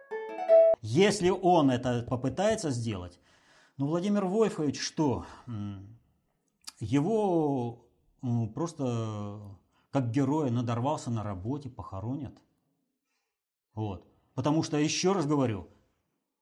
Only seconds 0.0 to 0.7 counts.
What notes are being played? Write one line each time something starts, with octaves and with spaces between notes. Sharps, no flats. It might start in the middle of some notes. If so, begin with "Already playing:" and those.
Already playing: C#5
A4
E4
F#5
A4 E5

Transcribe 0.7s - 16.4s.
Если он это попытается сделать, ну, Владимир Вольфович что? Его просто как героя надорвался на работе, похоронят. Вот. Потому что, еще раз говорю,